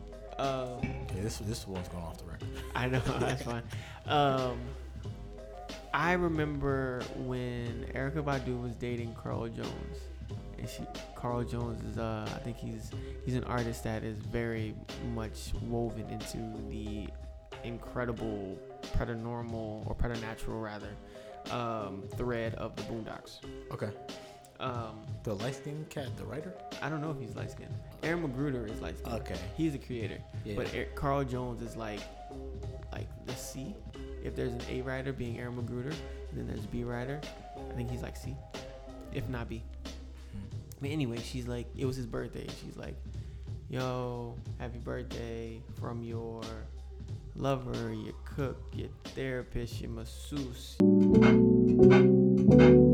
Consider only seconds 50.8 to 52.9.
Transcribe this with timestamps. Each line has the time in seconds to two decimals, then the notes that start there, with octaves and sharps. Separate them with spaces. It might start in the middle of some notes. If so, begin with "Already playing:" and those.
Already playing: A2 G3 D4 F#4
51.10 B1 B2 A3
51.79 C3 G3 C4 F#4
52.48 D2 D3 F#3 B3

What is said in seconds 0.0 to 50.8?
Um, Okay, this this one's going off the record. I know that's fine. Um, I remember when Erykah Badu was dating Carl Jones, and she Carl Jones is uh I think he's he's an artist that is very much woven into the incredible paranormal or preternatural rather um, thread of the Boondocks. Okay. Um, The light skinned cat, the writer. I don't know if he's light skinned. Aaron McGruder is light skinned. Okay. He's a creator. Yeah. But Er- Carl Jones is like, like the C. If there's an A writer being Aaron McGruder, and then there's B writer, I think he's like C, if not B. Hmm. But anyway, she's like, it was his birthday. She's like, yo, happy birthday from your lover, your cook, your therapist, your masseuse.